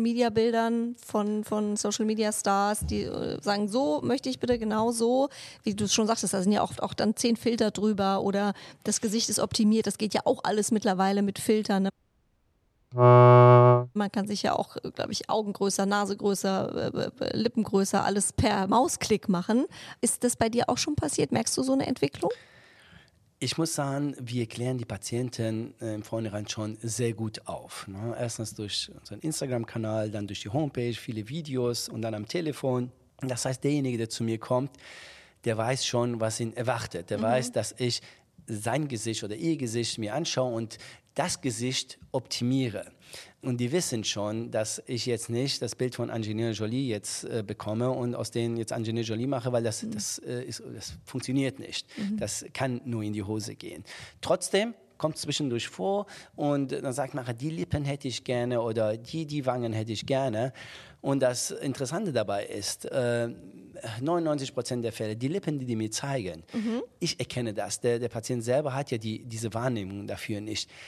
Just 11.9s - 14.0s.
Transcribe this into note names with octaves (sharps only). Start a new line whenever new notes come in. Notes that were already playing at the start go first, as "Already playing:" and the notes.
B2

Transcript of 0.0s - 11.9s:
Media Bildern von, von Social Media Stars, die äh, sagen, so möchte ich bitte genau so, wie du es schon sagtest, da sind ja oft auch dann zehn Filter drüber oder das Gesicht ist optimiert, das geht ja auch alles mittlerweile mit Filtern, ne?